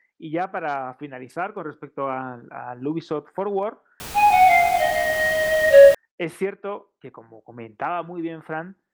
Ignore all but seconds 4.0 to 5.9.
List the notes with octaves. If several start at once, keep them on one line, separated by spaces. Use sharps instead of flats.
G#5
F#5
F5
F5
D#5
C#5